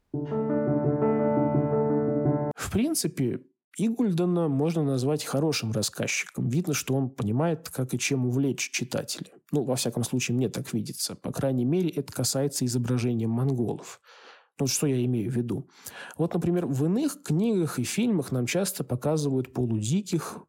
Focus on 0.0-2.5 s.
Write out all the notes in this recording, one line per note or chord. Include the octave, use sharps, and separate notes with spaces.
D3
A3
D4
D3
D3
A3
D4
D3
D3
A3
D4
D3
D3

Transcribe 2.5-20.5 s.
В принципе, Игульдена можно назвать хорошим рассказчиком. Видно, что он понимает, как и чем увлечь читателя. Ну, во всяком случае, мне так видится. По крайней мере, это касается изображения монголов. Ну, что я имею в виду? Вот, например, в иных книгах и фильмах нам часто показывают полудиких,